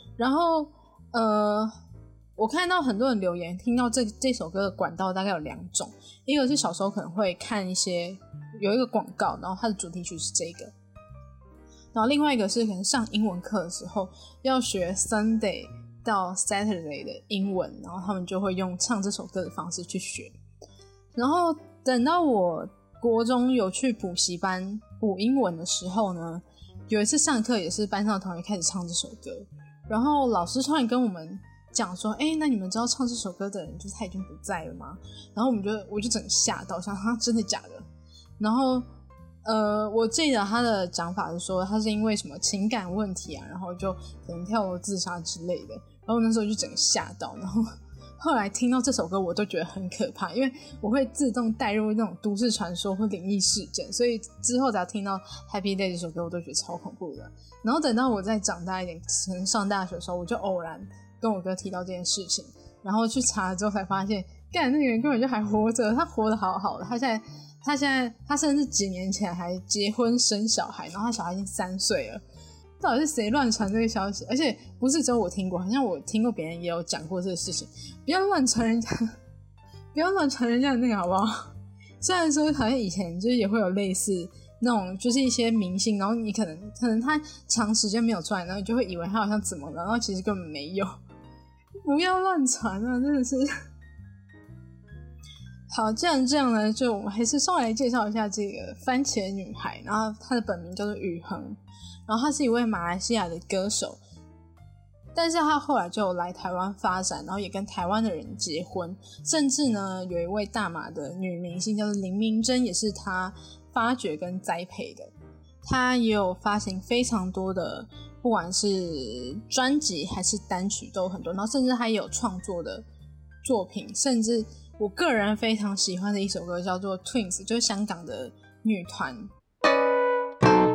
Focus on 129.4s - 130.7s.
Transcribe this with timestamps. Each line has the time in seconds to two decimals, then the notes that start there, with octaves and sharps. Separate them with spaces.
129.64 C#4 B4 D5 D#5
130.43 B1 C4 D#4 A4 C5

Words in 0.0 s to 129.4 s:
然后，呃，我看到很多人留言，听到这这首歌的管道大概有两种，一个是小时候可能会看一些有一个广告，然后它的主题曲是这个。然后另外一个是可能上英文课的时候 要学 Sunday 到 Saturday 的英文，然后他们就会用唱这首歌的方式去学。然后等到我国中有去补习班补英文的时候呢。有一次上课也是班上同学开始唱这首歌，然后老师突然跟我们讲说：“哎，那你们知道唱这首歌的人就是他已经不在了吗？”然后我们就我就整个吓到，想他真的假的？然后呃，我记得他的讲法是说他是因为什么情感问题啊，然后就可能跳楼自杀之类的。然后那时候就整个吓到，然后。后来听到这首歌，我都觉得很可怕，因为我会自动带入那种都市传说或灵异事件，所以之后只要听到《Happy Day》这首歌，我都觉得超恐怖的。然后等到我再长大一点，可能上大学的时候，我就偶然跟我哥提到这件事情，然后去查了之后才发现，干那个人根本就还活着，他活得好好的，他现在他现在他甚至几年前还结婚生小孩，然后他小孩已经三岁了。到底是谁乱传这个消息？而且不是只有我听过，好像我听过别人也有讲过这个事情。不要乱传人家，不要乱传人家的那个好不好？虽然说好像以前就是也会有类似那种，就是一些明星，然后你可能可能他长时间没有出来，然后你就会以为他好像怎么了，然后其实根本没有。不要乱传啊！真的是。好，既然这样呢，就我们还是稍微来介绍一下这个番茄女孩，然后她的本名叫做雨恒。然后他是一位马来西亚的歌手，但是他后来就来台湾发展，然后也跟台湾的人结婚，甚至呢有一位大马的女明星叫做林明珍，也是他发掘跟栽培的。他也有发行非常多的，不管是专辑还是单曲都很多，然后甚至他也有创作的作品，甚至 我个人非常喜欢的一首歌叫做 Twins，就是香港的女团